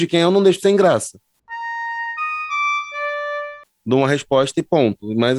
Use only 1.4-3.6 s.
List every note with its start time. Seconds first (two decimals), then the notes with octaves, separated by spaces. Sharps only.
1.50 A#5
2.17 D#6
2.50 D6
2.93 D5